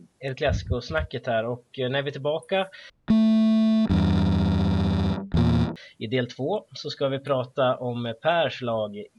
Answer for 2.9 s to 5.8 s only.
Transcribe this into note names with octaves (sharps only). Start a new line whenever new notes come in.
A3
E2 G2
E2 A#2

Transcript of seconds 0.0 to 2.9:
El Clasico-snacket här och eh, när vi är tillbaka